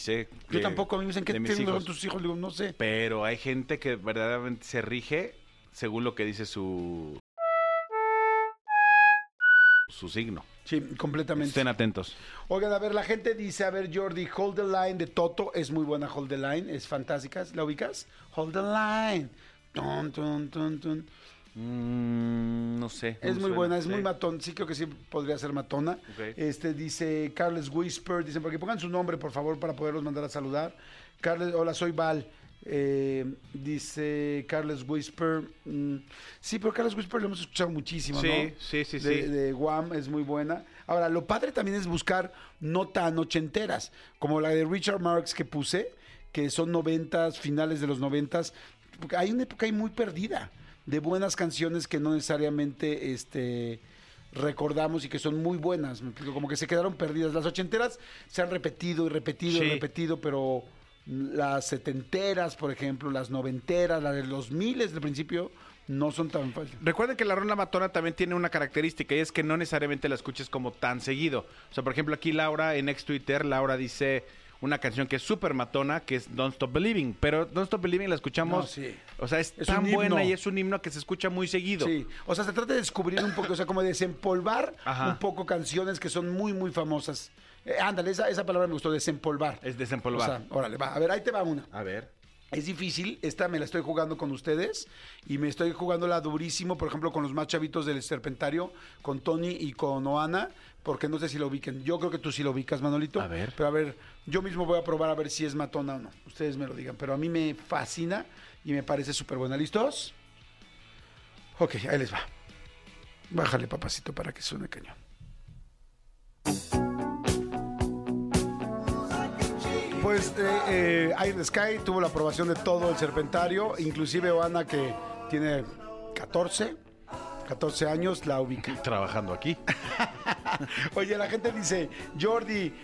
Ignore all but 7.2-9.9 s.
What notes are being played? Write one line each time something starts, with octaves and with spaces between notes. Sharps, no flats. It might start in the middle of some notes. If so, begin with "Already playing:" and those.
E5
A4
G#5
F#6